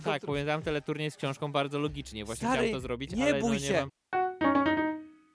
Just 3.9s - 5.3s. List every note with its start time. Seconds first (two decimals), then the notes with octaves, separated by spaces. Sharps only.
4.13 F#4
4.41 D#4
4.44 C#4
4.55 C#4
4.66 D#4
4.77 D#4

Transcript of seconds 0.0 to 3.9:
Tak, którą- powiązałem teleturniej z książką bardzo logicznie. Właśnie Stary, chciałem to zrobić, Nie ale bój no, się, nie mam...